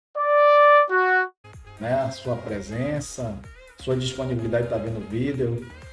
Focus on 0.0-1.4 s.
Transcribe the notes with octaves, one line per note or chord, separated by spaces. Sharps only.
D5
F#4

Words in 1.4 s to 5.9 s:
né, a sua presença, sua disponibilidade de estar vendo o vídeo,